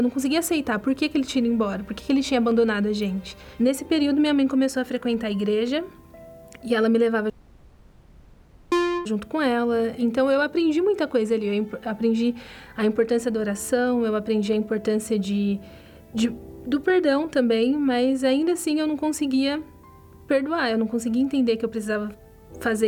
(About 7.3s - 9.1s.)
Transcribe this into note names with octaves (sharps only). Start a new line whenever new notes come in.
F4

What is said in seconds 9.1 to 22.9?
junto com ela. Então eu aprendi muita coisa ali. Eu aprendi a importância da oração, eu aprendi a importância de, de do perdão também, mas ainda assim eu não conseguia perdoar, eu não conseguia entender que eu precisava fazer